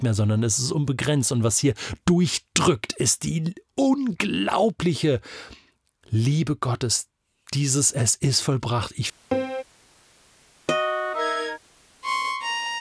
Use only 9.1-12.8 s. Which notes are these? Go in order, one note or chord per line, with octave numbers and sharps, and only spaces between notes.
C4
F#4 D#5
D#4 A#4 E5 G#6
C6 C#6
A#5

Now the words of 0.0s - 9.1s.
mehr, sondern es ist unbegrenzt. Und was hier durchdrückt, ist die unglaubliche Liebe Gottes. Dieses Es ist vollbracht. Ich